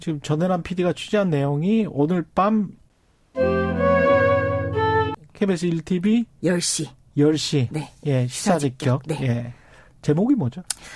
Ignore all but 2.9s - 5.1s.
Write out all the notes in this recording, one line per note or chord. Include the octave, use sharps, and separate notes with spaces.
F2 F3 A3 G4 C5
B3 C#5
F#2 A2 D#3
A4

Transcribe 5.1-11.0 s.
KBS 1TV 10시 10시 네. 예, 시사 직격. 네. 예. 제목이 뭐죠?